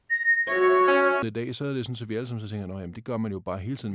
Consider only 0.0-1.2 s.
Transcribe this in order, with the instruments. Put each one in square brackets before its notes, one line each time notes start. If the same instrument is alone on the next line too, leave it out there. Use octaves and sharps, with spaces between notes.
[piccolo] A#6
[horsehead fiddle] F#4 C#5 [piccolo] E5
[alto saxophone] C#4